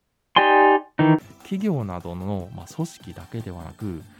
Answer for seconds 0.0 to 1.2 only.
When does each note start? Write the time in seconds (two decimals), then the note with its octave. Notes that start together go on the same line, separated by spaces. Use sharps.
0.36 D#4 G4 D5 G#5 C6
0.99 D#3 E3 D#4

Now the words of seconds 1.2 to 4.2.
企業などの組織だけではなく